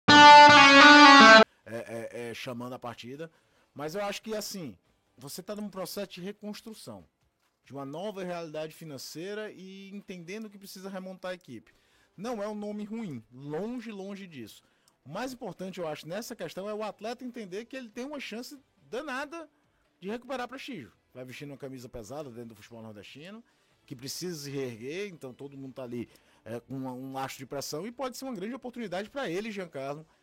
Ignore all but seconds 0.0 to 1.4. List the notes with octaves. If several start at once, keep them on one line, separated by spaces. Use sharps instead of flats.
D4
D4
C#4
D4
C#4
A3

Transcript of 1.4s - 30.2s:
é, é, é, chamando a partida. Mas eu acho que, assim, você está num processo de reconstrução. De uma nova realidade financeira e entendendo que precisa remontar a equipe. Não é um nome ruim. Longe, longe disso. O mais importante, eu acho, nessa questão é o atleta entender que ele tem uma chance danada de recuperar prestígio vai vestindo uma camisa pesada dentro do futebol nordestino, que precisa se reerguer, então todo mundo está ali é, com um laço de pressão e pode ser uma grande oportunidade para ele, Giancarlo,